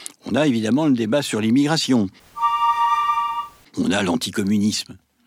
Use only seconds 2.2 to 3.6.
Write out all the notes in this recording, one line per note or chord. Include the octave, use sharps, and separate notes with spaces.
A#5 D6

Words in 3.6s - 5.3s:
On a l'anticommunisme